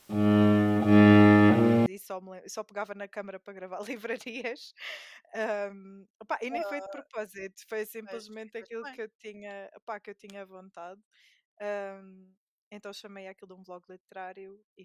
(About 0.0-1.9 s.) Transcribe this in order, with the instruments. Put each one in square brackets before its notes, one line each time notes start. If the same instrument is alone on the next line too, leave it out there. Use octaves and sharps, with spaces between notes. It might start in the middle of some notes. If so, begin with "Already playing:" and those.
[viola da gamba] G#2
G#2
A#2